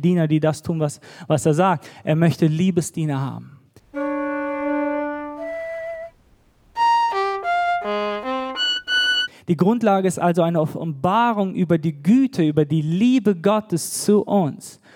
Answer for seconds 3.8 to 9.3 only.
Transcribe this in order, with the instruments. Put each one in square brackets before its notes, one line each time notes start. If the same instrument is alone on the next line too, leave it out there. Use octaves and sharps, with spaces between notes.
[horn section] D4 [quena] C#5
[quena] E5
[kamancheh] A#5
G4
F5
G#3
C4
F#6
F#6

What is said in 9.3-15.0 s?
Die Grundlage ist also eine Offenbarung über die Güte, über die Liebe Gottes zu uns.